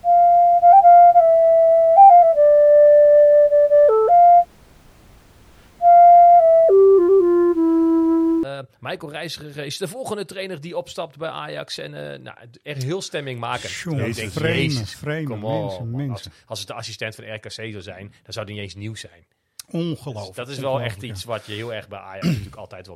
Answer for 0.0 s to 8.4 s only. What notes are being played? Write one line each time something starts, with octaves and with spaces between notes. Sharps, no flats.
F5
F5
G5
F5
F5
E5
G5
F5
E5
D5
D5
D5
A4
F5
F5
E5
G4
F4
G4
F4
E4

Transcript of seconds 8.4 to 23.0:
eh, Michael Reiziger is de volgende trainer die opstapt bij Ajax. En eh nou, echt heel stemming maken. Vreemde, Jezus, vreemde op. mensen, mensen. Als, als het de assistent van RKC zou zijn, dan zou die niet eens nieuw zijn. Ongelooflijk. Dus dat is wel echt iets wat je heel erg bij Ajax natuurlijk altijd wel